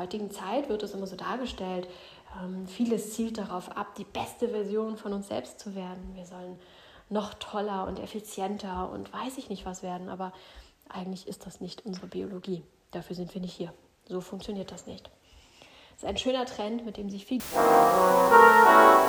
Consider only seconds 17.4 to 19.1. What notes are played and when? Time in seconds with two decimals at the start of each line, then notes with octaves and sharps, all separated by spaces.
17.53 F#2 D#3 E3 A#3 C4
17.91 C3 F#3 B4
18.30 A3 A#4
18.64 G3 A3 B3 C#4 E4 F#4